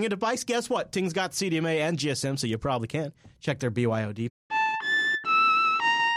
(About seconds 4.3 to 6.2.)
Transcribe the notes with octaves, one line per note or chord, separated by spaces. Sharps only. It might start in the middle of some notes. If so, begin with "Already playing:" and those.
A5
A6
E6
A#5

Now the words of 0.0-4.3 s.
a device? Guess what? Ting's got CDMA and GSM, so you probably can. Check their BYOD